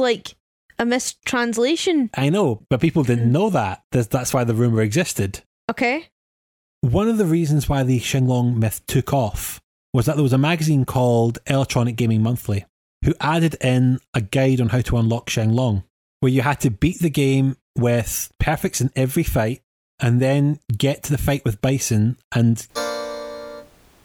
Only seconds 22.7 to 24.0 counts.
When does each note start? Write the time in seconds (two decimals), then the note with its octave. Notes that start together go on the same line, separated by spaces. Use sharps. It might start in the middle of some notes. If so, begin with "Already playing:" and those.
22.76 A#3 D4 B4 C5 F5 F#5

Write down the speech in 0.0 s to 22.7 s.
like a mistranslation. I know, but people didn't know that. That's- That's why the rumour existed. Okay. One of the reasons why the Sheng Long myth took off was that there was a magazine called Electronic Gaming Monthly who added in a guide on how to unlock Sheng Long, where you had to beat the game with perfects in every fight and then get to the fight with Bison and